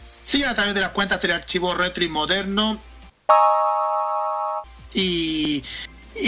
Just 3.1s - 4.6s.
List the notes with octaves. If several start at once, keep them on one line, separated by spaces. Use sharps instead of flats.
D#5 G#5 A#5 C#6 D#6 E6